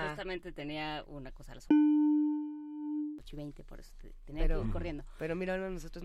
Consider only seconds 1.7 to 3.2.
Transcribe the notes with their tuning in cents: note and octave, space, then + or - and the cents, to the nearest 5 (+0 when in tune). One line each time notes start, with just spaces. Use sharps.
D4 +35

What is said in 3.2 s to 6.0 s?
8 y 20, por eso tenía que ir corriendo. Pero mira, nosotros